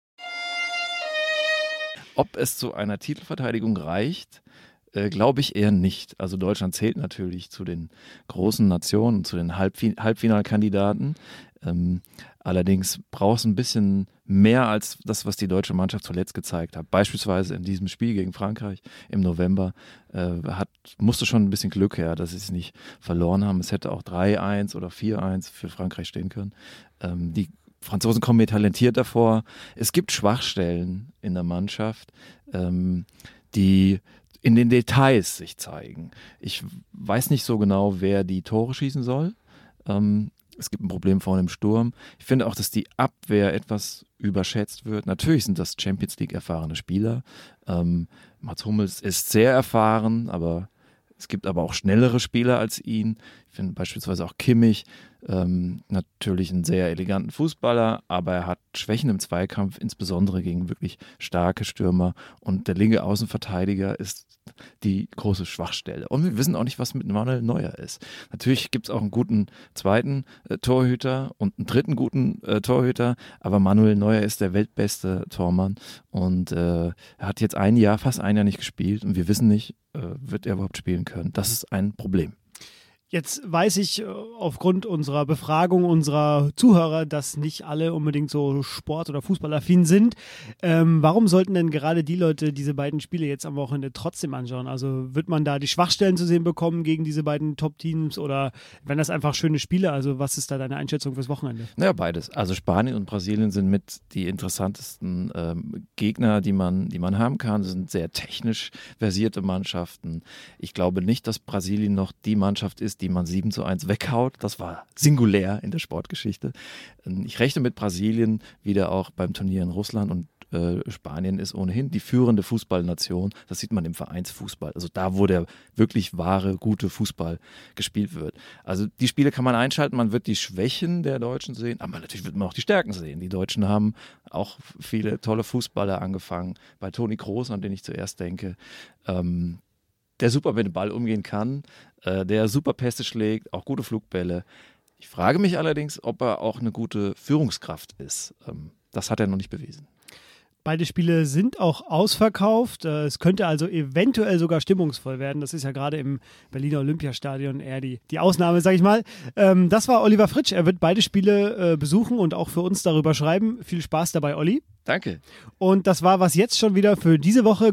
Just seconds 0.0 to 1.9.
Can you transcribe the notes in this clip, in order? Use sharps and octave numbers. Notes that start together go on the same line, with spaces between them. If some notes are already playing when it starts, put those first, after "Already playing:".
F5
D#5